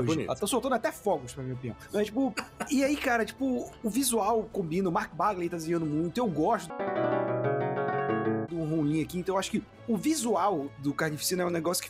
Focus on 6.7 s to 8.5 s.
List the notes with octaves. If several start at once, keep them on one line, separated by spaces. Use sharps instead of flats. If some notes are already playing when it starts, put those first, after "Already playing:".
Already playing: B3 C#4
G3 E4
F#4
B2 E4
D4
G3 C#4
B2
C#3
F#3
C#3 C#4
C#3 F#4
C#5
A2 C#5
A2